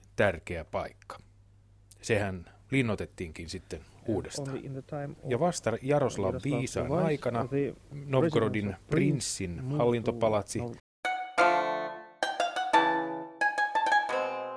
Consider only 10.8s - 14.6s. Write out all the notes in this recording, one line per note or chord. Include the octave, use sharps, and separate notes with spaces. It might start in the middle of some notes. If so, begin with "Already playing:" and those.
F#5
D3 F3 A3 F5
G5
F5
F#5
C#3 E3 A5
G#5
G#5
A5
G5
G#5
B2 G#3 C4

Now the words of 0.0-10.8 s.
tärkeä paikka. Sehän linnoitettiinkin sitten uudestaan. Ja vasta Jaroslav Viisaan aikana Novgorodin prinssin hallintopalatsi